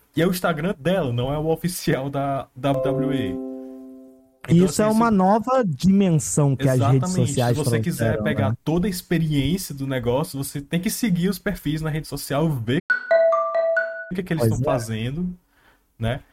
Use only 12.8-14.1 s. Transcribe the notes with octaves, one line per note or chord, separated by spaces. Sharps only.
F#6
E5
D6
E5
F#6